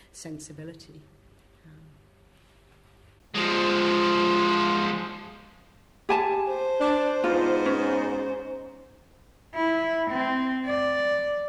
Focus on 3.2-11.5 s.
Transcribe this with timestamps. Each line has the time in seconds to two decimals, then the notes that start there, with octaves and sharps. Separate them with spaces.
3.35 F3 G#3
6.09 G4 G#5 A5
6.49 C5
6.81 D4
7.24 G#2 B2 B3 F4
7.66 C#4
9.55 E4
10.11 C4
10.66 D5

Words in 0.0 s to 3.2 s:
sensibility. Um,